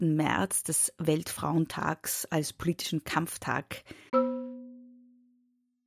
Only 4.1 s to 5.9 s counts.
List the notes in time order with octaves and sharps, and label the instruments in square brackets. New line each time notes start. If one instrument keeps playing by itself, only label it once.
[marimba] B3 C5 E6